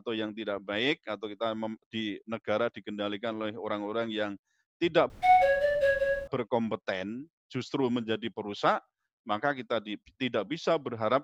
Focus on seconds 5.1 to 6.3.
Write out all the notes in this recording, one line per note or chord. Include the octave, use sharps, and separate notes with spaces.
F#5
C#5
D5
C#5
C#5